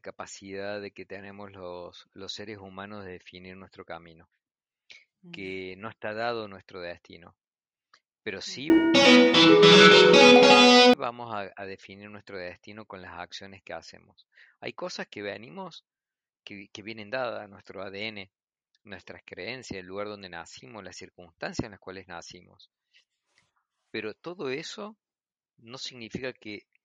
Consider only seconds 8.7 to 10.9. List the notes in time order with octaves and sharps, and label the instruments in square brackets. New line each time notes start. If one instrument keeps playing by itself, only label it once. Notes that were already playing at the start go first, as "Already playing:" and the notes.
Already playing: [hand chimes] E4
[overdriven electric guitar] C#4
[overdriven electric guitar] B3 [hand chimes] E4
[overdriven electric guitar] E3
[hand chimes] G#4
[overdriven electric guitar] E3
F#3
E3
[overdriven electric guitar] F#3 [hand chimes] B4
[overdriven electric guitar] C#4
B3
[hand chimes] F#5
[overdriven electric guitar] C#4
B3